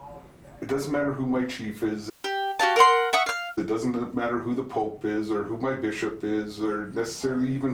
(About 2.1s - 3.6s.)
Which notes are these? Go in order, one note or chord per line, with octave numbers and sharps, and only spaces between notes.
G4
F#4 G4 F5 A5
A#4 E5 F#5 C6
E5 F#5 C#6 D#6
F5 F6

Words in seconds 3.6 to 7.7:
It doesn't matter who the pope is, or who my bishop is, or necessarily even